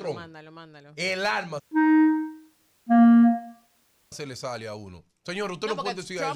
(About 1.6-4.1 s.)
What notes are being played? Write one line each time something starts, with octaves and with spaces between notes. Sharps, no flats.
D#4
A#3